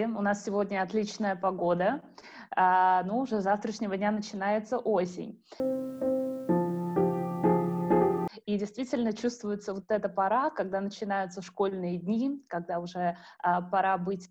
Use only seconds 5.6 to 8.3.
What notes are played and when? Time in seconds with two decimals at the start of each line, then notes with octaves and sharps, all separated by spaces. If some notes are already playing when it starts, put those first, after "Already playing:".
Already playing: C4
6.01 C4
6.49 F3
6.96 F3 G4
7.43 F3 G#4
7.90 F3 G#4
8.01 G4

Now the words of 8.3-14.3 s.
И действительно чувствуется вот эта пора, когда начинаются школьные дни, когда уже а, пора быть